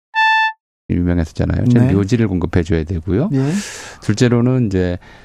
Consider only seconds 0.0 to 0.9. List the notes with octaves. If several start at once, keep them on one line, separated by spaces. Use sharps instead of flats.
A5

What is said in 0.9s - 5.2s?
유명했었잖아요. 네. 묘지를 공급해 줘야 되고요. 예. 둘째로는 이제